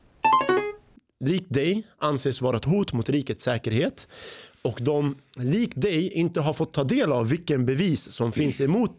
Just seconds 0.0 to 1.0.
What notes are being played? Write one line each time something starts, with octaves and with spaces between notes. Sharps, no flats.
A5
C6
C#5
F#4
G#4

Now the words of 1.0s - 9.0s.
likt dig anses vara ett hot mot rikets säkerhet och de likt dig inte har fått ta del av vilken bevis som finns emot